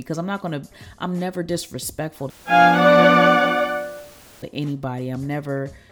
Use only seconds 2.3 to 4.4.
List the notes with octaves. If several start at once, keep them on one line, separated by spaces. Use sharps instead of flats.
F3 B3 D4 F5 G#5
D5 F#5